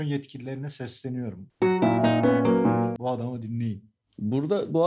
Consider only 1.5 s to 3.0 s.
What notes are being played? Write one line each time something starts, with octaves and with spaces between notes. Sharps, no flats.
F#3 F#4
A#2 E4
A#2 D#4
B3 C#4
F#3 A#3
A#2